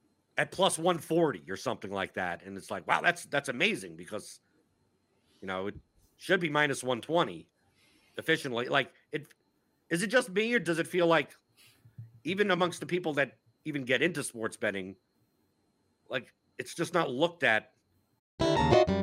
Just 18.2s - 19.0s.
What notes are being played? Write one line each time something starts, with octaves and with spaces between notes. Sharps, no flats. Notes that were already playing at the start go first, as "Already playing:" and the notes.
D3 D#3 E4 G4
D#2 C#3 A5 A#5
D4 F4 F#4 B4 D#5
F#2 G3